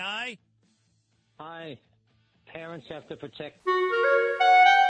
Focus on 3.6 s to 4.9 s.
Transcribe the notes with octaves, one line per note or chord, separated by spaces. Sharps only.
F#4
A#4
C#5
F#5
G5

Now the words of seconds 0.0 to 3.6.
Hi. Hi. Parents have to protect